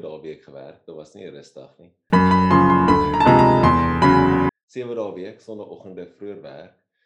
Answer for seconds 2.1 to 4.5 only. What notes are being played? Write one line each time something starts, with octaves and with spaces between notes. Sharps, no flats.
F#2 B5
B5
C#3 F3 C6
C6
D2 B5
A#5
A5
C3 F3 G#3 A#5
A#5
E2 C6
C#3 F#3 B5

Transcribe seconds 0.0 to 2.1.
dae week gewerk. Dit was nie 'n rusdag nie.